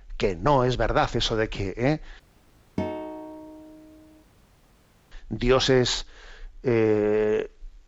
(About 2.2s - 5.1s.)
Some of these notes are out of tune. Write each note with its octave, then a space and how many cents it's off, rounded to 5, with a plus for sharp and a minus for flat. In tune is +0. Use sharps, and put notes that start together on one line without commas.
D#4 +0 F#4 +0 A4 -20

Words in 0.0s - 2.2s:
que no es verdad eso de que ¿eh?